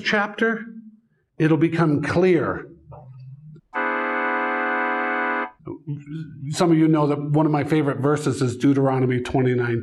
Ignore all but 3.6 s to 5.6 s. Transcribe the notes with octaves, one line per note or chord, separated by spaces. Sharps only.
B3 D4 E4 G#4 C5 F#5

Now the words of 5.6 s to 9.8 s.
Some of you know that one of my favorite verses is Deuteronomy 29